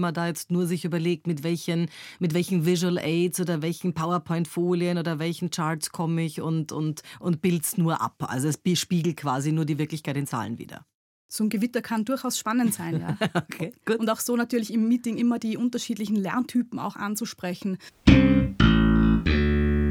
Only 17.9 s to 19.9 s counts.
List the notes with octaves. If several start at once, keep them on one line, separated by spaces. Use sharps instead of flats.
C2 G2 C4 C#4
A1
D2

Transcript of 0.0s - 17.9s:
man da jetzt nur sich überlegt, mit welchen, mit welchen Visual Aids oder welchen PowerPoint-Folien oder welchen Charts komme ich und, und, und bild's nur ab. Also es spiegelt quasi nur die Wirklichkeit in Zahlen wieder so ein Gewitter kann durchaus spannend sein, ja. okay, gut. Und auch so natürlich im Meeting immer die unterschiedlichen Lerntypen auch anzusprechen.